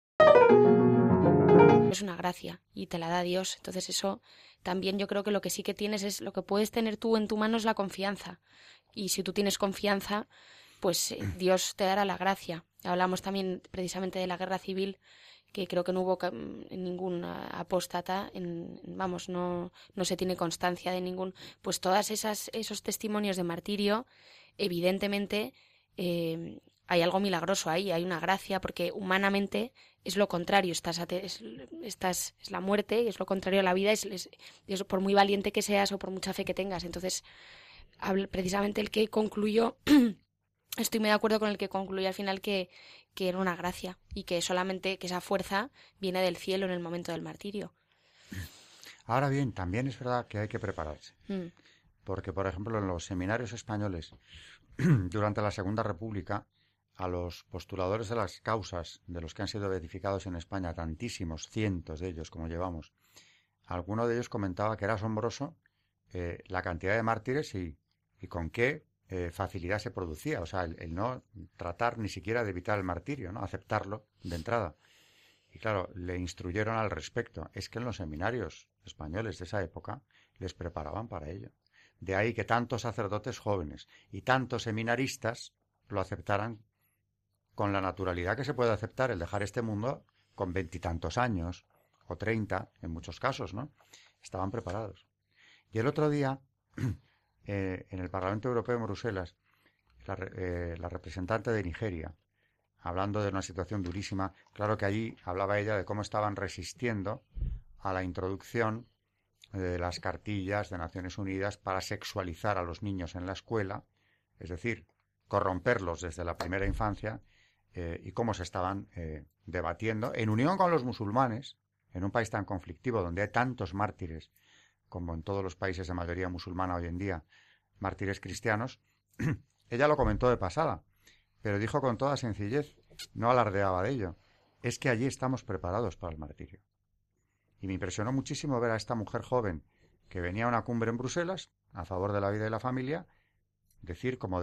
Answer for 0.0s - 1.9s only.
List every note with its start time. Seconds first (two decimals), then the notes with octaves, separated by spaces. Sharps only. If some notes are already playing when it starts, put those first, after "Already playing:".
0.20 D#5
0.27 D5
0.35 B4
0.41 A#4
0.49 B2 G#4
0.64 F#3 A#3
0.80 B2
0.94 F#3 A#3
1.10 F#2
1.23 D3 F3 G#3
1.40 F#2
1.49 G#4
1.54 D3 F3 G#3 A#4
1.69 A#2 G#4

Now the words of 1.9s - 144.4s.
es una gracia y te la da Dios. Entonces eso también yo creo que lo que sí que tienes es, lo que puedes tener tú en tu mano es la confianza. Y si tú tienes confianza, pues eh, Dios te dará la gracia. Hablamos también precisamente de la guerra civil, que creo que no hubo ningún apóstata, en, vamos, no, no se tiene constancia de ningún, pues todas esas, esos testimonios de martirio, evidentemente, eh, hay algo milagroso ahí, hay una gracia, porque humanamente es lo contrario, estás, es, estás, es la muerte es lo contrario a la vida, es, es, por muy valiente que seas o por mucha fe que tengas. Entonces, precisamente el que concluyó, estoy muy de acuerdo con el que concluyó al final que, que era una gracia y que solamente que esa fuerza viene del cielo en el momento del martirio. Ahora bien, también es verdad que hay que prepararse. Mm. Porque, por ejemplo, en los seminarios españoles, durante la Segunda República, a los postuladores de las causas de los que han sido beatificados en España, tantísimos, cientos de ellos como llevamos, alguno de ellos comentaba que era asombroso eh, la cantidad de mártires y, y con qué eh, facilidad se producía. O sea, el, no tratar ni siquiera de evitar el martirio, ¿no? Aceptarlo de entrada. Y claro, le instruyeron al respecto. Es que en los seminarios españoles de esa época les preparaban para ello. De ahí que tantos sacerdotes jóvenes y tantos seminaristas lo aceptaran con la naturalidad que se puede aceptar el dejar este mundo con veintitantos años o treinta en muchos casos, ¿no? Estaban preparados. Y el otro día Eh, en el Parlamento Europeo en Bruselas, eh, la, representante de Nigeria, hablando de una situación durísima, claro que allí hablaba ella de cómo estaban resistiendo a la introducción de las cartillas de Naciones Unidas para sexualizar a los niños en la escuela, es decir, corromperlos desde la primera infancia, eh, y cómo se estaban debatiendo en unión con los musulmanes, en un país tan conflictivo donde hay tantos mártires como en todos los países de mayoría musulmana hoy en día, mártires cristianos, ella lo comentó de pasada, pero dijo con toda sencillez, no alardeaba de ello, es que allí estamos preparados para el martirio. Y me impresionó muchísimo ver a esta mujer joven que venía a una cumbre en Bruselas a favor de la vida y la familia, decir como